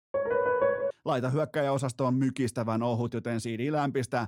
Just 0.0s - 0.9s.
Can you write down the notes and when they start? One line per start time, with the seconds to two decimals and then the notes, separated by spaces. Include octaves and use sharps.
0.14 C#5
0.25 A#4
0.30 B4
0.46 B4
0.61 C#5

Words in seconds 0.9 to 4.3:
Laita hyökkäjäosasto on mykistävän ohut, joten CD lämpistä